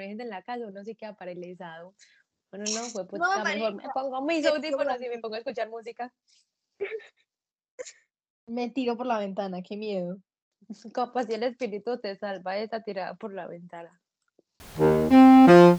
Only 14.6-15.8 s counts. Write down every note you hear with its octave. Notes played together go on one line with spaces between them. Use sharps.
D#2
C4
F3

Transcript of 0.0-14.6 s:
no hay gente en la casa uno sí queda paralizado. Bueno, no, pues, pues No, mejor me pongo mis audífonos y me pongo a escuchar música. Me tiro por la ventana, qué miedo. Capaz si el espíritu te salva esa tirada por la ventana.